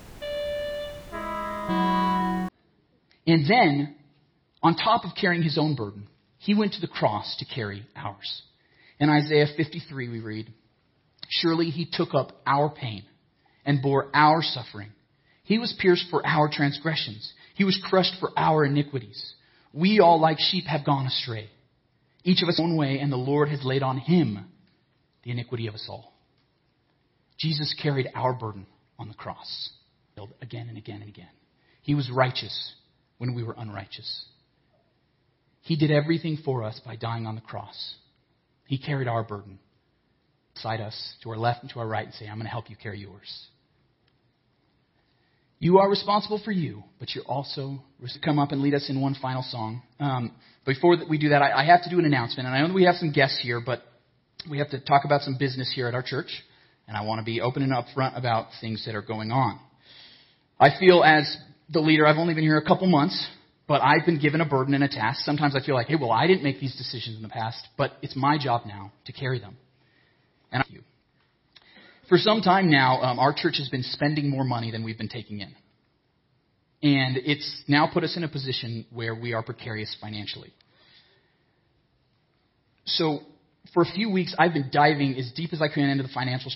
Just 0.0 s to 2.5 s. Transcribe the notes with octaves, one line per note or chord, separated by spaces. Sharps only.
D5
G#3 E4
F#3 E4 F#4